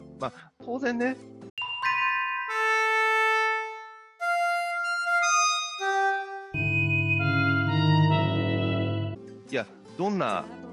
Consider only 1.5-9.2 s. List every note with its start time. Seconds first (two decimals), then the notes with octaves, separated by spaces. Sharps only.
1.58 B5 F7
1.82 C6 G6 A6 B6 D#7 F7
2.49 A4
4.21 F5
4.84 F6
5.06 F5
5.22 D#6
5.80 G4
6.54 G#2 D3 E4 F#6 D#7
7.19 C#3 F5
7.67 D#3 A#5
8.10 F#1 E5